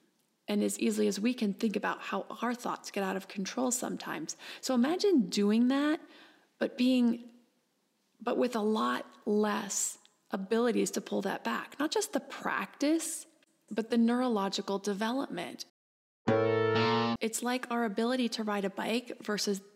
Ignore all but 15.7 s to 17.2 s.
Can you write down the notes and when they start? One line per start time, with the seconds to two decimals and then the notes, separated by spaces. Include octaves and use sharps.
16.28 A2 A4 A#4
16.75 A#2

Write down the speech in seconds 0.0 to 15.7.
and as easily as we can think about how our thoughts get out of control sometimes. So imagine doing that, but being, but with a lot less abilities to pull that back. Not just the practice, but the neurological development.